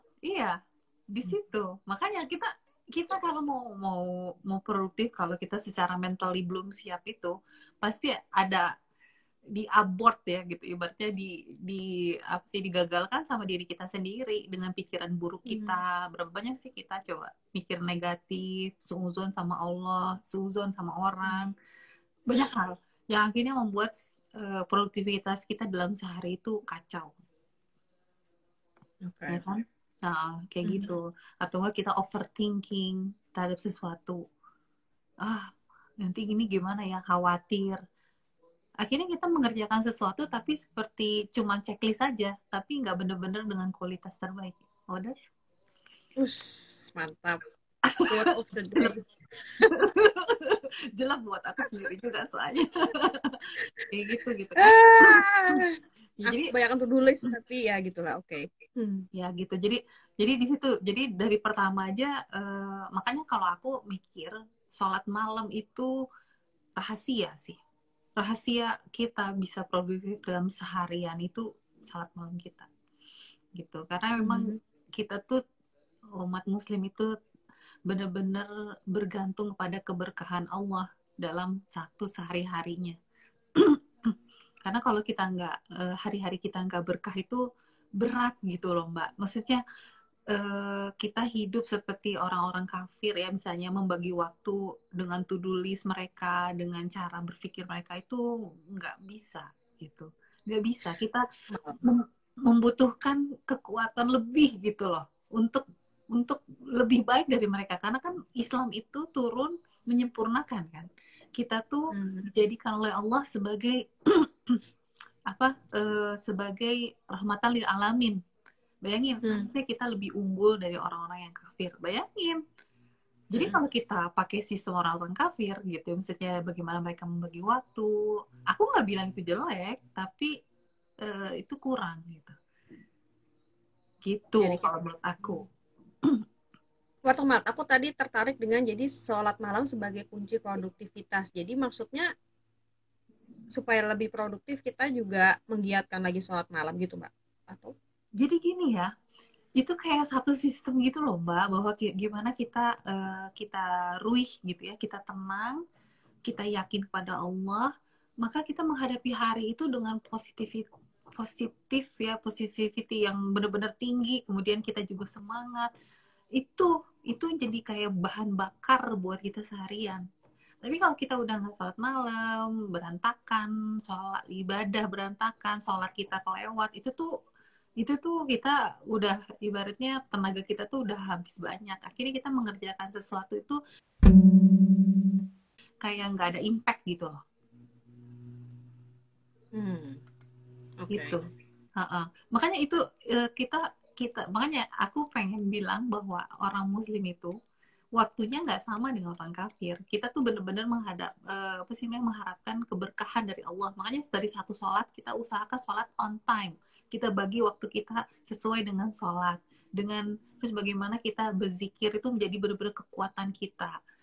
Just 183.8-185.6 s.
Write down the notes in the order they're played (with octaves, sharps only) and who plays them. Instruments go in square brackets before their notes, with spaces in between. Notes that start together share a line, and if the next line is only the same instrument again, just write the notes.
[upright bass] F#3 G3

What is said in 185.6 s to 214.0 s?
kayak nggak ada impact gitu loh. Hmm. Okay. Gitu. Uh -uh. Makanya itu uh, kita kita makanya aku pengen bilang bahwa orang muslim itu waktunya nggak sama dengan orang kafir. Kita tuh bener-bener menghadap uh, apa sih mengharapkan keberkahan dari Allah. Makanya dari satu sholat kita usahakan sholat on time. Kita bagi waktu kita sesuai dengan sholat. Dengan terus bagaimana kita berzikir itu menjadi bener-bener kekuatan kita.